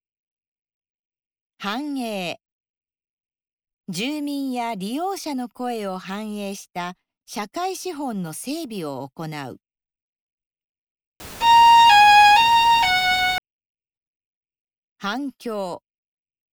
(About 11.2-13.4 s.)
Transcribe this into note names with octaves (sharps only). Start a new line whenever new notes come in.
A#5
G#5
A#5
F#5